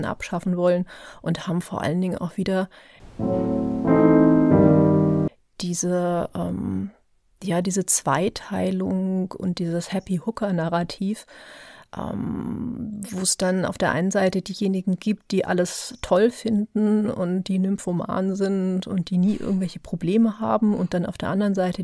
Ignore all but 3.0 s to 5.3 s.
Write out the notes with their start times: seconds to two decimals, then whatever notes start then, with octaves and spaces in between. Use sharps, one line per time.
3.19 A2 F#3 C4
3.85 E3 A3 C4 D#4
4.50 G2 D#3 G3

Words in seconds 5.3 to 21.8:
diese ähm, ja, diese Zweiteilung und dieses Happy Hooker-Narrativ, ähm, wo es dann auf der einen Seite diejenigen gibt, die alles toll finden und die Nymphoman sind und die nie irgendwelche Probleme haben und dann auf der anderen Seite